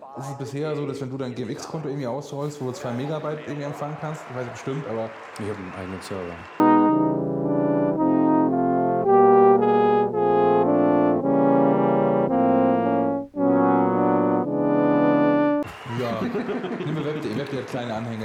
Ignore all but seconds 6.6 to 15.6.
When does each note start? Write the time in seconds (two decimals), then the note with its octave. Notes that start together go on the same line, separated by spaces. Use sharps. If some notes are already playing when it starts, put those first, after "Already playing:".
Already playing: B2 G#3 B3 D#4
6.88 C#3 E3 G3
7.42 D4
7.96 C3 F3 A3 C4 D#4
8.51 F4
9.04 B2 G3 A#3 G4
9.58 G#4
10.12 A#2 F3 A3 C4 G#4
10.66 D4
11.20 C#3 E3 G3 A#3 C#4
11.74 C#4
12.28 A2 F3 A#3 C4
12.82 C#4
13.36 A#2 F#3 B3 C#4
13.90 D4
14.44 C#3 E3 G#3 B3 D4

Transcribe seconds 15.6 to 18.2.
ja, nimm mir Web.de, Web.de hat kleine Anhänge.